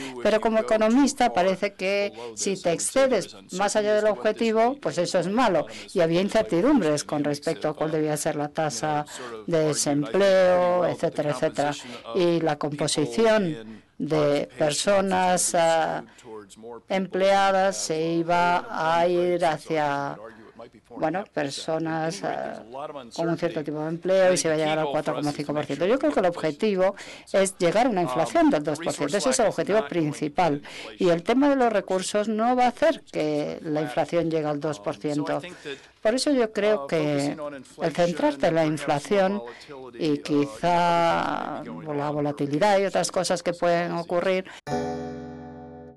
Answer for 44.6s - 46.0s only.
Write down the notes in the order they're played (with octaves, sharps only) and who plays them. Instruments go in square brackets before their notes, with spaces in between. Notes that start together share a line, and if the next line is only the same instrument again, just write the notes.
[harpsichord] E2 D3